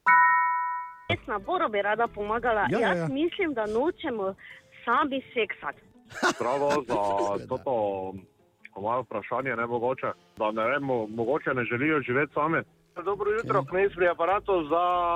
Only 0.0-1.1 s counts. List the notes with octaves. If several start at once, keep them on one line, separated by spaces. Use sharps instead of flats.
B5 E6 F#6 A#6 C#7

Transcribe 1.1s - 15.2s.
Vesna Boro bi rada pomagala. Ja, ja, Jaz ja. mislim, da nočemo sami seksati. Zdravo za toto po mojem vprašanju, ne mogoče, da ne vem, mo- mogoče ne želijo živeti sami. Dobro jutro, kmet pri aparatu za